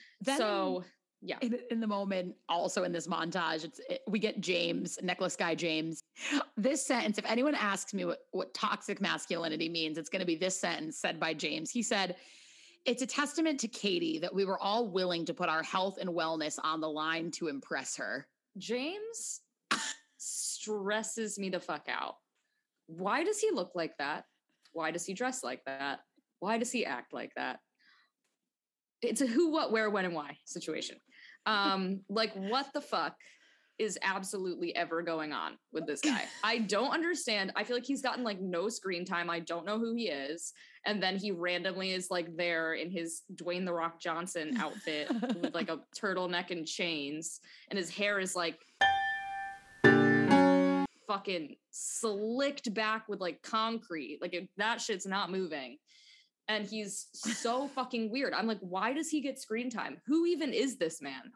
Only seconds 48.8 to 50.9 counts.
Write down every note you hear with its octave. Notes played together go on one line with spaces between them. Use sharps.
G5 A6 G7
A#2 D3 G4 A6
F#3 C#4